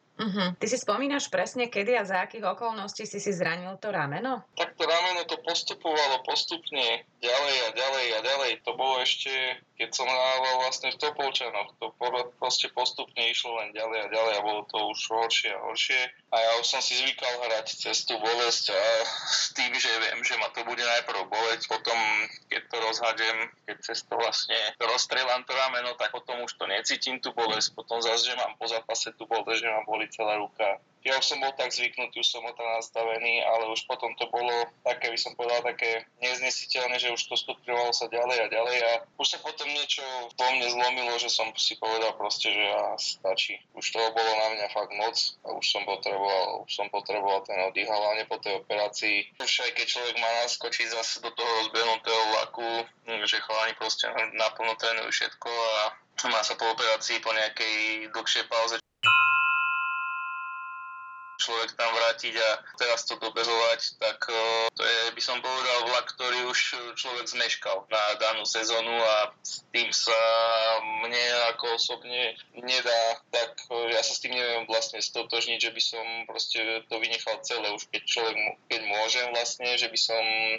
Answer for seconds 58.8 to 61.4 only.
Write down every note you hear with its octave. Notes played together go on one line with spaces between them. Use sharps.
C6 E6 F6 D#7 E7 F#7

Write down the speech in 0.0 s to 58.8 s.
Uh-huh. Ty si spomínaš presne, kedy a za akých okolností si si zranil to rameno? Tak to rameno to postupovalo postupne ďalej a ďalej a ďalej. To bolo ešte, keď som hrával vlastne v Topolčanoch, to proste postupne išlo len ďalej a ďalej a bolo to už horšie a horšie. A ja už som si zvykal hrať cez tú bolesť a s tým, že viem, že ma to bude najprv boleť, potom keď to rozhádžem, keď cez to vlastne rozstrelám to rameno, tak potom už to necítim tú bolesť, potom zase, že mám po zápase tú bolesť, že ma boli celá ruka. Ja už som bol tak zvyknutý, už som bol tam nastavený, ale už potom to bolo také, by som povedal, také neznesiteľné, že už to stupňovalo sa ďalej a ďalej a už sa potom niečo vo mne zlomilo, že som si povedal proste, že ja stačí. Už toho bolo na mňa fakt moc a už som potreboval, už som potreboval ten oddych, hlavne po tej operácii. Už aj keď človek má naskočiť zase do toho rozbehnutého vlaku, že chalani proste naplno trénujú všetko a má sa po operácii po nejakej dlhšej pauze